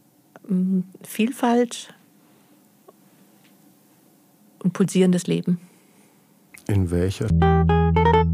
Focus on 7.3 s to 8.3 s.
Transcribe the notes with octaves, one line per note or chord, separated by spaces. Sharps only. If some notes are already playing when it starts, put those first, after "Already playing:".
Already playing: E2 G#3
G4
G#4
A4
A#4
A4